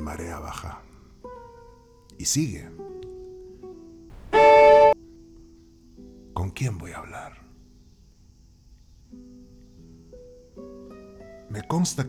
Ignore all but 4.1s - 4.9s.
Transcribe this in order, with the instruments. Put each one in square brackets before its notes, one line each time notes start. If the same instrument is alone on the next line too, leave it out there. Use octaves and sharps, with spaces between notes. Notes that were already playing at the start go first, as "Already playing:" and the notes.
[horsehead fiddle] A4 D5